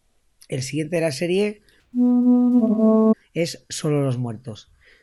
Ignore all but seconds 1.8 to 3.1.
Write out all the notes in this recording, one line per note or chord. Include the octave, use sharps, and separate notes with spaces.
B3
B3
B3
A3
G#3
A3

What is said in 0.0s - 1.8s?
el siguiente de la serie